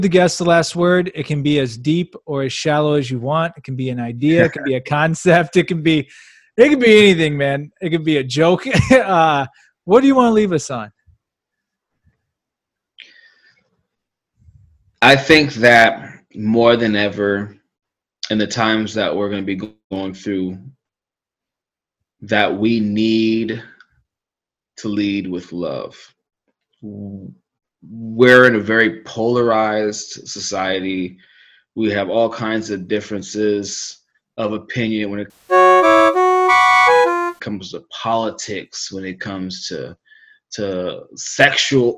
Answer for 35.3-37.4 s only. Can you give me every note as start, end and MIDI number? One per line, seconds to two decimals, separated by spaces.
35.51 35.80 66
35.51 35.80 73
35.83 36.08 64
35.83 36.08 73
35.83 36.08 86
36.15 36.47 66
36.49 36.88 78
36.49 36.88 83
36.49 36.88 85
36.49 36.88 86
36.88 37.04 71
36.88 37.04 80
37.06 37.28 65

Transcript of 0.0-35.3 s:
the guests the last word. It can be as deep or as shallow as you want. It can be an idea, it can be a concept, it can be it can be anything, man. It can be a joke. uh what do you want to leave us on? I think that more than ever, in the times that we're going to be going through, that we need to lead with love. We're in a very polarized society. We have all kinds of differences of opinion when it